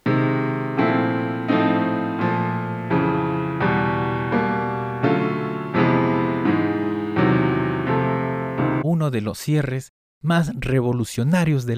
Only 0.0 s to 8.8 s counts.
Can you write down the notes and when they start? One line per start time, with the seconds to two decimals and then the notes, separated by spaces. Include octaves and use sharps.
0.06 C3 D#3 G#3
0.77 A#2 F3 A3 C4 E4
1.48 A2 F3 A3 C4 D#4
2.19 A#2 F3 A3
2.90 F2 C#3 E3
3.61 E2 B2 G3
4.32 B2 G3 A#3
5.03 D3 F#3 A3 C#4 F4
5.74 F2 C3 E3 G#3 B3
6.45 G#2 E3 G#3
7.16 E2 C3 D#3 F#3
7.87 C3 F3 A3
8.58 C#2 C3 D#3